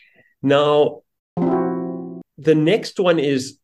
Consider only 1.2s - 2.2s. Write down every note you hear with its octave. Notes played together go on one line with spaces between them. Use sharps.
F3 C4 E4 F#4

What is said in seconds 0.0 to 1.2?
Now,